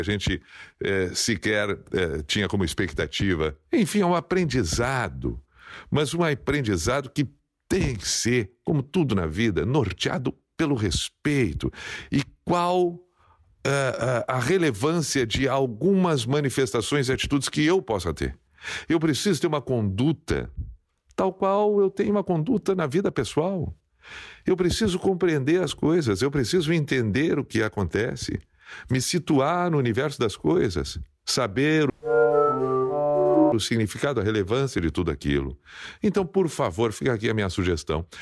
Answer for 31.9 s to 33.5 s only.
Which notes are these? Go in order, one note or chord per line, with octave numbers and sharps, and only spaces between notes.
D3 A#4
A4
C3
G4
D3
F#4
F#4
D#4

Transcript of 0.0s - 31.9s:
gente é, sequer é, tinha como expectativa. Enfim, é um aprendizado, mas um aprendizado que tem que ser, como tudo na vida, norteado pelo respeito. E qual a, a relevância de algumas manifestações e atitudes que eu possa ter? Eu preciso ter uma conduta tal qual eu tenho uma conduta na vida pessoal. Eu preciso compreender as coisas, eu preciso entender o que acontece, me situar no universo das coisas, saber